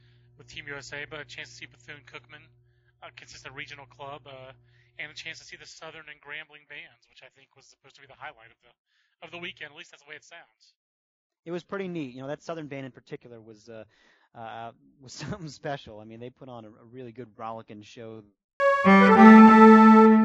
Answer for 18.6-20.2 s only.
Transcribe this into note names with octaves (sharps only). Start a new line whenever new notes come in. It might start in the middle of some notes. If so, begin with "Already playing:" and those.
Already playing: C#5
G3
B4
A4
A3 G4
A4
A3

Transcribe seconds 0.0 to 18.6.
with Team USA, but a chance to see Bethune Cookman, a consistent regional club. Uh, and a chance to see the Southern and Grambling bands, which I think was supposed to be the highlight of the of the weekend. At least that's the way it sounds. It was pretty neat. You know, that Southern band in particular was uh, uh, was something special. I mean, they put on a, a really good rollicking show